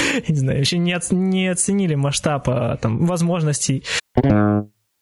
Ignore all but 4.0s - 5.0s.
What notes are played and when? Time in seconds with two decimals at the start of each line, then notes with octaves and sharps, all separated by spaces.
4.17 B2
4.24 C#3
4.30 G#2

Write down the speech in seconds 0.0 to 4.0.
не знаю, еще не, оц, не оценили масштаба там возможностей,